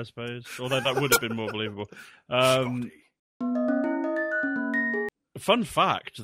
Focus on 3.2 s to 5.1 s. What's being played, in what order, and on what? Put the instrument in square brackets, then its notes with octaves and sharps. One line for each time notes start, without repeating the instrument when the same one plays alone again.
[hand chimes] B3
D#5
C#4
E4
D#5
A6
F#6
C#4
A#3
A#6
G#4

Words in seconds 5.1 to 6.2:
fun fact,